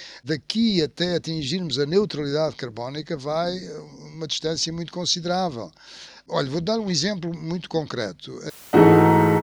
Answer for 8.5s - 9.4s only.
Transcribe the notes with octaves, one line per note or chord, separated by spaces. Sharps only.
G#2 E3 A3 D#4 F#4